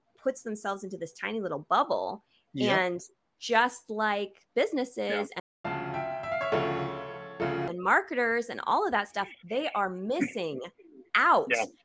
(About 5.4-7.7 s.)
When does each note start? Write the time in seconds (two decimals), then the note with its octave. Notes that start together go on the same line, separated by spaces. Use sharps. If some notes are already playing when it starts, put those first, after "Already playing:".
5.64 D2 C#3 F3 F5 A5
5.94 E5 G5
6.23 E5
6.32 F5
6.41 C#5 E5
6.52 D2 C#3 F3 A4 C#5
7.40 D2 C#3 F3 F4 A4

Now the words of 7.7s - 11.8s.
and marketers and all of that stuff they are missing out